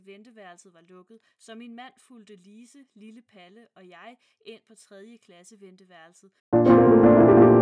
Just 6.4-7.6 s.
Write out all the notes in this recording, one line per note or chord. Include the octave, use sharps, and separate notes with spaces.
A#2 D4
C4
A#2
A#3
A#2 A3
A#2 D4
E4
A#2
G4
A#2
G4